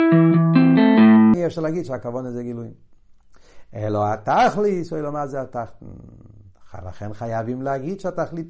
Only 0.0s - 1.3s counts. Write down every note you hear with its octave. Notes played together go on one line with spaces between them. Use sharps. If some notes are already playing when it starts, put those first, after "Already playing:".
Already playing: E4
E3
E3
C4
A3
A2